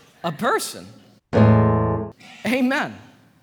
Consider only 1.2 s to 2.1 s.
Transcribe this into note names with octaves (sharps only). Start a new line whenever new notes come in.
E2 A2 G#3